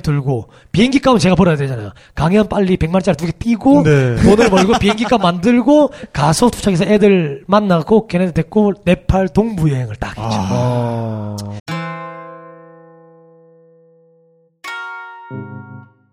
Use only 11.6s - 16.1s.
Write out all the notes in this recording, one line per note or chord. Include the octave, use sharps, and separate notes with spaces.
E3 C5
F#4 A#4
G#2 C3